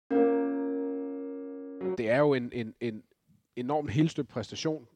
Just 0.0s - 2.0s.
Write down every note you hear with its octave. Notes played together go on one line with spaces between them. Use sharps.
A#3 C#4 F4 A#4 C#5
F#3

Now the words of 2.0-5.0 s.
det er jo en, en, en enormt helstøbt præstation.